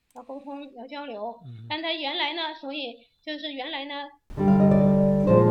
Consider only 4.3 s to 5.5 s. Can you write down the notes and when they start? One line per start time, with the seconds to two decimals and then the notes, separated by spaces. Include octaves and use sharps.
4.37 D3 G3
4.48 F5
4.60 D#5
4.71 D5
5.27 A#2 F3 G#3 C5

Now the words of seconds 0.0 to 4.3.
要沟通要交流。嗯但他原来呢，所以就是原来呢，